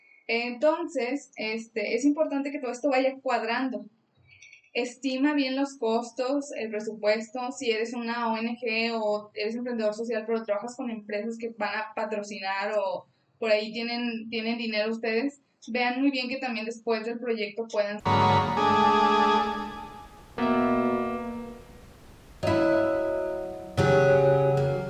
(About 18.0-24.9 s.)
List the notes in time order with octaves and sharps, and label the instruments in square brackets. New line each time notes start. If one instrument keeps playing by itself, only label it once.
[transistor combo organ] G#2 D3 F#3 A#3 C#5 B5
G#3 A3 D4 G#4
[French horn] B2 [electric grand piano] A#3 [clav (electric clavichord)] B3 E5
[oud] F#3 E4 [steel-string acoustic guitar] D#5
[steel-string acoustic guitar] C#3 G4 G#4 [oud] F#3
[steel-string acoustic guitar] A#3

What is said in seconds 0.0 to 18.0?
Entonces, este, es importante que todo esto vaya cuadrando, estima bien los costos, el presupuesto, si eres una ONG o eres emprendedor social pero trabajas con empresas que van a patrocinar o por ahí tienen, tienen dinero ustedes, vean muy bien que también después del proyecto puedan